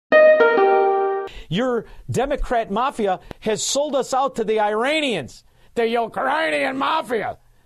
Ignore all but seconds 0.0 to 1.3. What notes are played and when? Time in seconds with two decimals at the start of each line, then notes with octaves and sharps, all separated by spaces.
0.12 D#5
0.40 A#4
0.57 G4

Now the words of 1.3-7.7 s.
Your Democrat mafia has sold us out to the Iranians, the Ukrainian mafia,